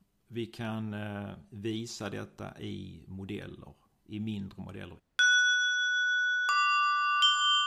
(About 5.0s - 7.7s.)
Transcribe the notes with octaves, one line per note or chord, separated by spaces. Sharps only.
F#6
D6
G7